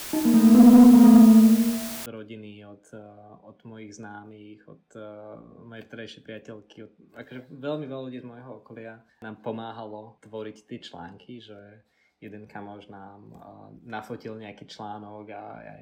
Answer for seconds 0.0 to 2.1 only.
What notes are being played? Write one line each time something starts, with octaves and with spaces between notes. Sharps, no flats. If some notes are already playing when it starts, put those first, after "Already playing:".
D#4
A#3
A3
A#3
B3
A#3
B3
B3
A3
A3
A#3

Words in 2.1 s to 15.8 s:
rodiny, od, uh, od mojich známych, od uh, mojej vtedajšej priateľky, od, akože veľmi veľa ľudí z môjho okolia nám pomáhalo tvoriť tie články, že jeden kamoš nám uh, nafotil nejaký článok a ja,